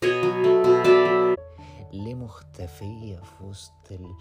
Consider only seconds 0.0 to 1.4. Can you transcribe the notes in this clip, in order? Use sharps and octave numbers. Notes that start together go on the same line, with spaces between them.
B2 C#5 D#5
F#3
A3
B2
B2 D5 E5
F#3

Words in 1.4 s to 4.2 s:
ليه مختفية في وسط